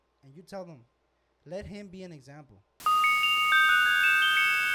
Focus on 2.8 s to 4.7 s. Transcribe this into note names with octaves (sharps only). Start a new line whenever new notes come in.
D#6
C#7
F7
G6
F#6
G#6
E7
G7
C#7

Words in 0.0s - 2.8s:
and you tell them, let him be an example.